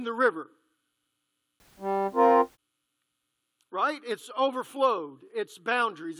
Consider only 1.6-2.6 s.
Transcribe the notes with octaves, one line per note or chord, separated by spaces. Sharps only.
G3
C4 F4 A#4